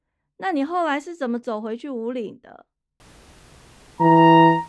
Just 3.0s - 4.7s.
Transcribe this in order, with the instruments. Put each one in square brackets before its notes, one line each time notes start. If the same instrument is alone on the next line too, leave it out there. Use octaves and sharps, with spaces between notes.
[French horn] E3 [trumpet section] A#5